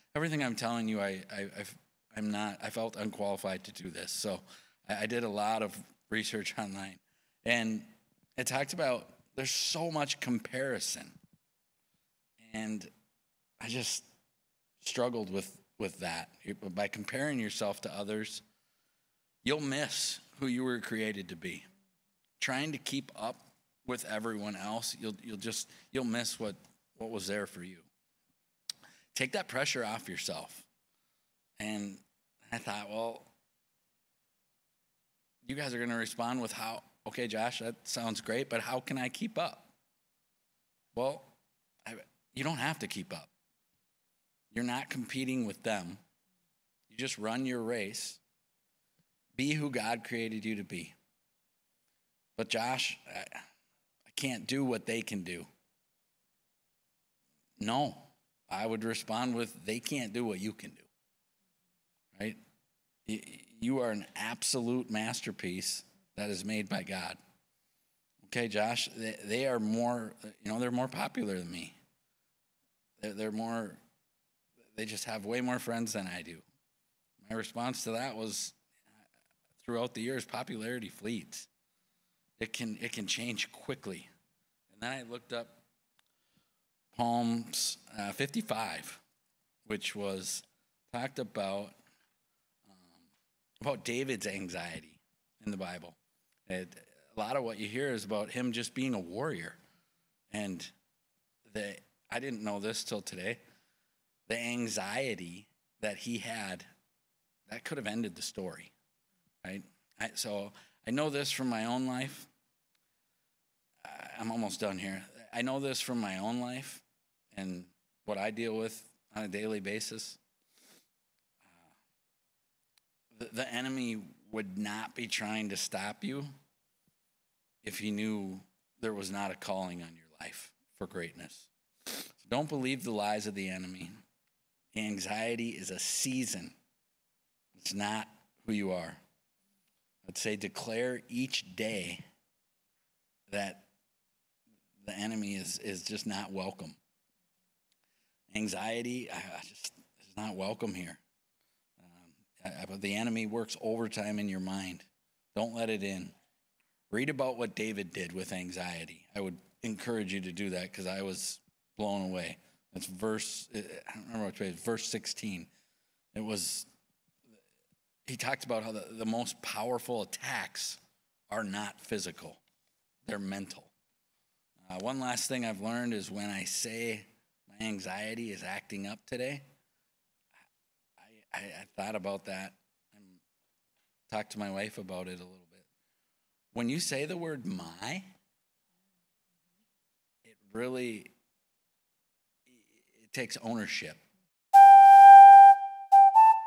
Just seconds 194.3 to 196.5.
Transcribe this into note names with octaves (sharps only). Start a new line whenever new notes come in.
G5
G5
A5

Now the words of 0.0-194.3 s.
everything I'm telling you, I, I, I'm not, I felt unqualified to do this. So I, I did a lot of research online. And it talked about there's so much comparison. And I just struggled with, with that. By comparing yourself to others, you'll miss who you were created to be. Trying to keep up with everyone else, you'll, you'll just, you'll miss what, what was there for you. Take that pressure off yourself. And I thought, well, you guys are going to respond with how, okay, Josh, that sounds great, but how can I keep up? Well, I, you don't have to keep up. You're not competing with them. You just run your race. Be who God created you to be. But, Josh, I, I can't do what they can do. No, I would respond with, they can't do what you can do. Right? You are an absolute masterpiece that is made by God. Okay, Josh, they, they are more, you know, they're more popular than me. They're, they're more, they just have way more friends than I do. My response to that was throughout the years, popularity fleets. It can, it can change quickly. And then I looked up Psalms uh, 55, which was talked about um, about David's anxiety in the Bible. It, a lot of what you hear is about him just being a warrior, and the I didn't know this till today. The anxiety that he had that could have ended the story, right? I, so I know this from my own life. I'm almost done here. I know this from my own life and what I deal with on a daily basis, uh, the, the enemy would not be trying to stop you if he knew there was not a calling on your life for greatness. So don't believe the lies of the enemy. Anxiety is a season, it's not who you are. I'd say declare each day that the enemy is, is just not welcome anxiety, I just is not welcome here. Um, I, the enemy works overtime in your mind. Don't let it in. Read about what David did with anxiety. I would encourage you to do that because I was blown away. That's verse, I don't remember which way, verse 16. It was, he talked about how the, the most powerful attacks are not physical, they're mental. Uh, one last thing I've learned is when I say my anxiety is acting up today. I, I, I thought about that and talked to my wife about it a little bit. When you say the word my, it really takes ownership.